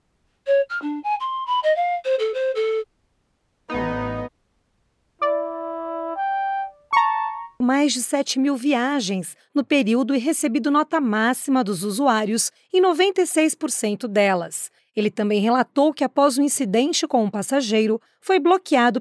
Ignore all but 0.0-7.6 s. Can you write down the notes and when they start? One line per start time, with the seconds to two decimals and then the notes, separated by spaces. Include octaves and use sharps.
0.47 C#5
0.70 F6
0.82 D4
1.04 G#5
1.20 C6
1.46 B5
1.63 D#5
1.76 F5
2.05 C5
2.19 A4
2.34 C5
2.55 A4
3.70 A1 B3 D#4
5.22 E4 D5
6.16 G5
6.93 A5 A#5 C#6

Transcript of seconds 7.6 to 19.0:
mais de 7 mil viagens no período e recebido nota máxima dos usuários em 96% delas. Ele também relatou que, após um incidente com um passageiro, foi bloqueado